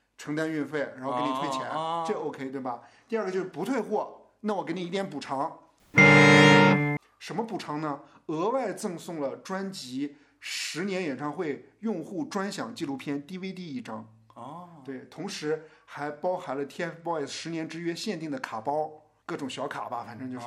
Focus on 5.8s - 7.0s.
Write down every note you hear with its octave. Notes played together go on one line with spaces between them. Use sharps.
D3 G3 C#4 A#4 C7